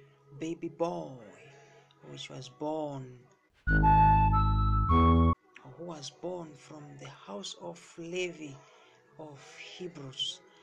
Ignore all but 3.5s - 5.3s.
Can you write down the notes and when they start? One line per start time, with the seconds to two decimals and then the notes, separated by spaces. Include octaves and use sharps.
3.67 G#1 F#6
3.82 A5
4.33 E6
4.89 E2 C#6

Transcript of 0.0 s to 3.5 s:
baby boy which was born